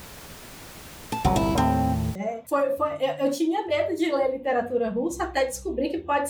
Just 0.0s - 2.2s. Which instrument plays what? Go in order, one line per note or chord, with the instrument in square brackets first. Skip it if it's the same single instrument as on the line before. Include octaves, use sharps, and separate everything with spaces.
[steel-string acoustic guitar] A5
[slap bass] G1 C2 A#2 [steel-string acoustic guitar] F#3
[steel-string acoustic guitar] E4
[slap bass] D#2 A2 A3 [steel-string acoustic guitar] C4